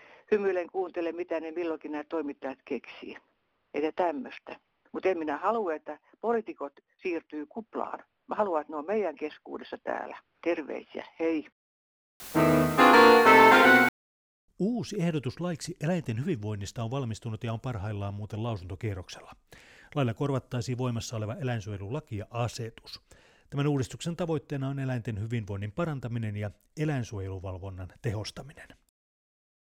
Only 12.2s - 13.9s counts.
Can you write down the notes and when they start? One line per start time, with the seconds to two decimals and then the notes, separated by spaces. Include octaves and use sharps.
12.35 E2 A2 D#3
12.78 C4 D4 F4 F#4 G#4 B4
12.93 A#3 D4 F4 F#4 A#4 B4
13.25 C3 A3 D#4 A4
13.51 G#3 C4 F4 A#4 F5
13.63 B2 C4 B4 F#5